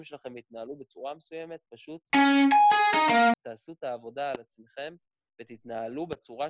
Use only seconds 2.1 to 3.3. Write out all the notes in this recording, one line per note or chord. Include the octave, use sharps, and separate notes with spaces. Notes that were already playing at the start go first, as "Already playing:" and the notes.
C#4
G#5
G#4
D#4
A#3